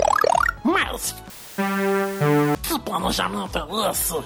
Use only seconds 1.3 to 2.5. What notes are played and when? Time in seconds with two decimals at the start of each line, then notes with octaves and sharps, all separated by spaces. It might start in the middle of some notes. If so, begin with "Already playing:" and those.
1.58 G3
2.20 D3